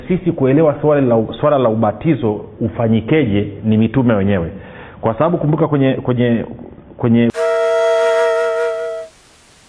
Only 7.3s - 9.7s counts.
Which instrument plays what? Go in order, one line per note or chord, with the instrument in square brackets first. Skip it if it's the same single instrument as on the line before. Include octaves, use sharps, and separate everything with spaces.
[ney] A#4 [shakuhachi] E5